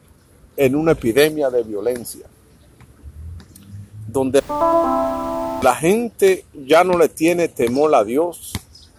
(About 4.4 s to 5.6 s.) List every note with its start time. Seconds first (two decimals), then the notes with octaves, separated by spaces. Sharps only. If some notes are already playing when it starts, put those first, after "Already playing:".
4.49 D4
4.61 E4
4.72 E4
4.84 C4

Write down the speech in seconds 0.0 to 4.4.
en una epidemia de violencia, donde